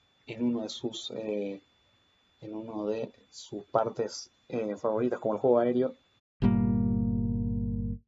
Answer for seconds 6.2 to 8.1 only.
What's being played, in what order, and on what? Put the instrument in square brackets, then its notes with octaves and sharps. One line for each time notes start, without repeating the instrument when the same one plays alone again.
[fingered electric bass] G1 A#2 G3 A#3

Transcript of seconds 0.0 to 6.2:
en uno de sus, eh, en uno de sus partes eh, favoritas como el juego aéreo,